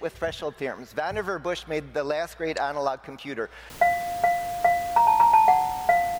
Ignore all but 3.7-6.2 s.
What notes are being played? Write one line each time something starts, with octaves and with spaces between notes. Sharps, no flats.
F5
F5
F5
A#5
A5
A#5
A5
F#5
F5